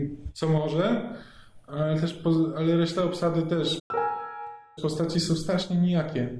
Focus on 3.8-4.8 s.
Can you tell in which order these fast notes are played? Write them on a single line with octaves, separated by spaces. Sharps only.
E6 A#4 G#5